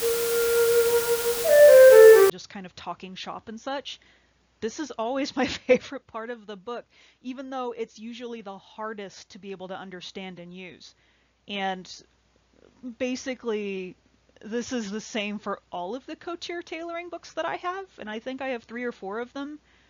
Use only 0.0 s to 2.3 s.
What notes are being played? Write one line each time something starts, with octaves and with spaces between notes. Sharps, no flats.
A#4
E5
D5
C5
A4
G4